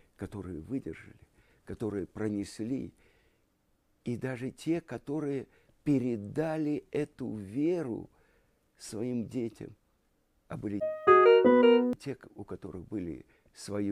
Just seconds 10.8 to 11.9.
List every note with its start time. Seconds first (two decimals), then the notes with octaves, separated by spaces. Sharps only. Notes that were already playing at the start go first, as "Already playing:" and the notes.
Already playing: D#5
11.07 F#4 G#4
11.25 A#4
11.44 B3 B4
11.63 A#4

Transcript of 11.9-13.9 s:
те, у которых были свои